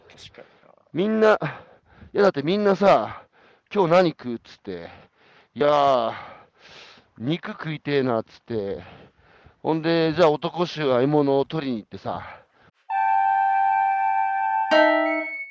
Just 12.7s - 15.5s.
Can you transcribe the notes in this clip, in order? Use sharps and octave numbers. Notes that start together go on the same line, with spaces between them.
G5 A5
D#4 E5
C#7